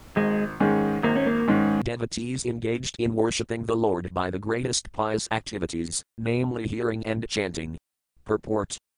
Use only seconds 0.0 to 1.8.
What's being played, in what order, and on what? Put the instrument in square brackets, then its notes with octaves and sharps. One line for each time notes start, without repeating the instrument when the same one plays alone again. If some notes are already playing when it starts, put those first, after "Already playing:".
[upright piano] G#1 [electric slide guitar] G#3
[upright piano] G#2 D#3 G#3 C#4
[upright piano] G#1 [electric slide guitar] A#3
[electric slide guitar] C#4
A#3
[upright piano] G#2 D#3 G#3 C#4